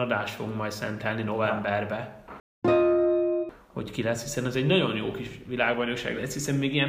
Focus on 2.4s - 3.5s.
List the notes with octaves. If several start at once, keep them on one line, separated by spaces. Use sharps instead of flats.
F4 D#5